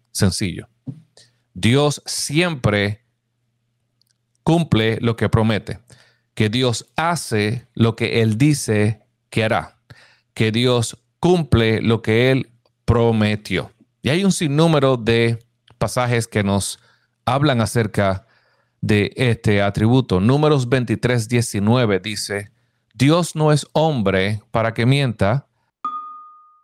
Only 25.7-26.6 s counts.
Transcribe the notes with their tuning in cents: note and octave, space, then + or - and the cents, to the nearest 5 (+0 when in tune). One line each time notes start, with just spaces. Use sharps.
D#6 -20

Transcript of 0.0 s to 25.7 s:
Sencillo. Dios siempre cumple lo que promete, que Dios hace lo que Él dice que hará, que Dios cumple lo que Él prometió. Y hay un sinnúmero de pasajes que nos hablan acerca de este atributo. Números 23, 19 dice, Dios no es hombre para que mienta,